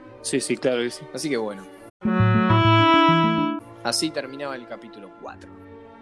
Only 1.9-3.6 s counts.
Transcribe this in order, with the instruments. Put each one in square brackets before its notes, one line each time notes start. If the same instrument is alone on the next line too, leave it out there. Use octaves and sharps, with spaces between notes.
[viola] F#3 [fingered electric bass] A3
[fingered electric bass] A2
A3
[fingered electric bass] A2 [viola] E4
[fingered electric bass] A2
D4
D4
E3
A3
D4